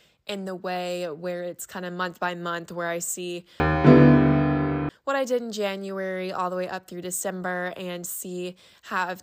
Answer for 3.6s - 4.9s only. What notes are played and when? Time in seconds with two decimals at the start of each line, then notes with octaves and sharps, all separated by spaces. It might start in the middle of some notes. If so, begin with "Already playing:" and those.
Already playing: D#2
3.84 D3 G3 B3 E4